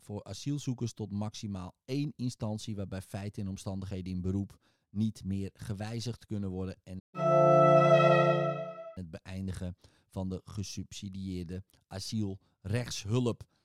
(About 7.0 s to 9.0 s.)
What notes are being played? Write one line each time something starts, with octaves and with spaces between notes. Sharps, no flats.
D3 F3 E5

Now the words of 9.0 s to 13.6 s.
het beëindigen van de gesubsidieerde asielrechtshulp.